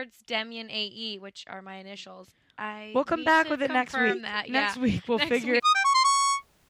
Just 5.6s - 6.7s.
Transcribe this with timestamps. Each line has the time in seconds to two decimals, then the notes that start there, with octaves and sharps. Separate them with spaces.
5.65 D#6
5.75 G5
5.84 C#6
5.94 C6
6.04 C#6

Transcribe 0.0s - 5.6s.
it's Demyan A E, which are my initials. I We'll come back with it next week. That. Next week we'll Next figure week.